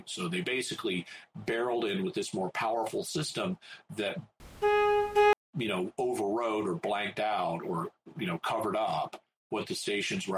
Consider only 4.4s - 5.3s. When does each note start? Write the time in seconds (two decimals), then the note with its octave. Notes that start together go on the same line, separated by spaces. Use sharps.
4.62 G#4
5.15 G#4